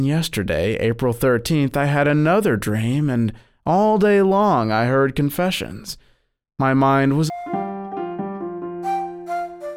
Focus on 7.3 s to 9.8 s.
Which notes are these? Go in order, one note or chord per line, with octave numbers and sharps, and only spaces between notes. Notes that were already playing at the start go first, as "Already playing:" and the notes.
Already playing: F5
F4
G3 G4
G4
F3 F4
G3 G4
F3 F4
F3 F4
G5
F5
D5